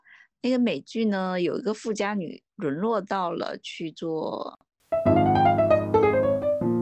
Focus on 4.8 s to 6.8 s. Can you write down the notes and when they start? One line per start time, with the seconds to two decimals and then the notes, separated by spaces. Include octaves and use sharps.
4.92 E5
5.05 G#1 G#2 F3 E5
5.16 F5
5.26 F#5
5.35 G5
5.45 F5
5.58 E5
5.70 D#5
5.94 A4
6.03 G#4
6.13 C5
6.23 C#5
6.42 D5
6.61 A#2 F3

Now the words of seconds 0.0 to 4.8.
那个美剧呢有一个富家女沦落到了去做